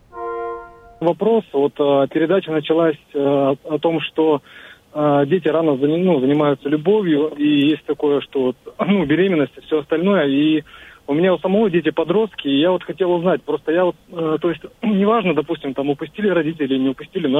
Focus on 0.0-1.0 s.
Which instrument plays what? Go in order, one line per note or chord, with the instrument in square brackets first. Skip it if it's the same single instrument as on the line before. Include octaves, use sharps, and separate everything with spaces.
[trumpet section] F4 A#4 F5